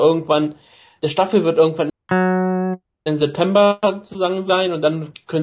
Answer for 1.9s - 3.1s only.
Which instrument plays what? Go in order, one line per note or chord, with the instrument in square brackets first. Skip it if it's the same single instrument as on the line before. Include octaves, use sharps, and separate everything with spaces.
[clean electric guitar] F#3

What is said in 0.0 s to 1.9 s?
irgendwann, der Staffel wird irgendwann